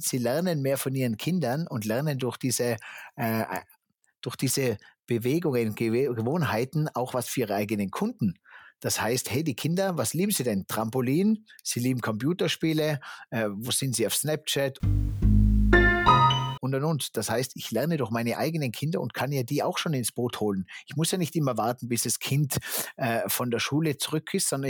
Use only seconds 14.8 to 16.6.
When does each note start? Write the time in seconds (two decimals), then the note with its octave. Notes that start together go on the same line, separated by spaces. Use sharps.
14.83 G1
15.22 G#1
15.73 F4 A6
16.06 C3 A#5 B5 D#6
16.30 F#7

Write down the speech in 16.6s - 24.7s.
und und und. Das heißt, ich lerne doch meine eigenen Kinder und kann ja die auch schon ins Boot holen. Ich muss ja nicht immer warten, bis das Kind äh, von der Schule zurück ist, sondern